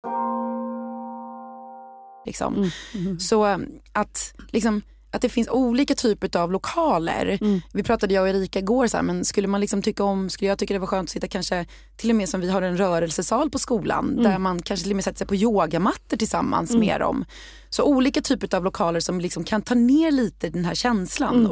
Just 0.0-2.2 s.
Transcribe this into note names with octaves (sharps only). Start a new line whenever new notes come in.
A#3 G4 C5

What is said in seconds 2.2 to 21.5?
Liksom. Mm. Mm. Så um, att, liksom, att det finns olika typer av lokaler. Mm. Vi pratade jag och Erika igår, så här, men skulle man liksom tycka om, skulle jag tycka det var skönt att sitta kanske till och med som vi har en rörelsesal på skolan mm. där man kanske till och med sätter sig på yogamattor tillsammans mm. med dem. Så olika typer av lokaler som liksom kan ta ner lite den här känslan mm.